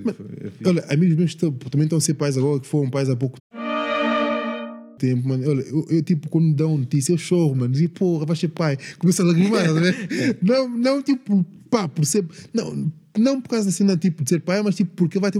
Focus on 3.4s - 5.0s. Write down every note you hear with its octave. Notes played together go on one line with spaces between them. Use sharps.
A#3 D4 D5 D#5